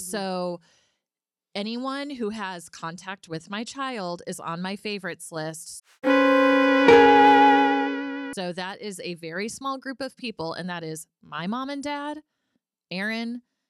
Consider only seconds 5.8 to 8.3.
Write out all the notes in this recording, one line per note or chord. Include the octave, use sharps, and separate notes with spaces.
C#4 B4 C5
G#4 A#4 G#5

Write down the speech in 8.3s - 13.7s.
So that is a very small group of people and that is my mom and dad, Aaron,